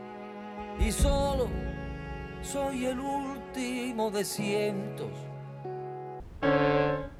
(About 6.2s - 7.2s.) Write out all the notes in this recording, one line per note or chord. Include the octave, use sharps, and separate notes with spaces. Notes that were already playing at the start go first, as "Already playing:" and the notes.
D3 C#4 A4 C5 C#5